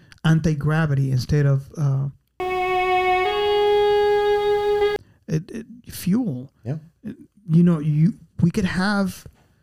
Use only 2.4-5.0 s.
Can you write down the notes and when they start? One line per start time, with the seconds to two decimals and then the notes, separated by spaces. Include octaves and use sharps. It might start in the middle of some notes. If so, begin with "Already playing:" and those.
Already playing: F#4
3.25 G#4
4.81 G#4